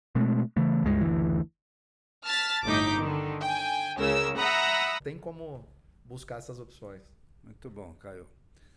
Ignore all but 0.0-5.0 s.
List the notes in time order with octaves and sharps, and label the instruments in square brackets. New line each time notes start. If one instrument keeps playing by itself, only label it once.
[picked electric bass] B2 G#3 A3 C4
C#3 E3 A3
C#2 G2 G#3
F#1 D2 E3
[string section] A5 F6 A6 B6
G1 A2 D#4 D6 G6 B6
D3 D#3
G5 G#5
C#2 C#3 A#4 E6
E5 F#5 A#5 B5 D#6 E6